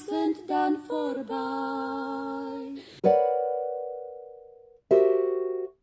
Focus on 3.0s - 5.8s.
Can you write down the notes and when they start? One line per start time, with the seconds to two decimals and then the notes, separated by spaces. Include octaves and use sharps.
3.04 A#4 B4 C#5 D5 F#5
4.91 F#4 G4 A#4 C5 E5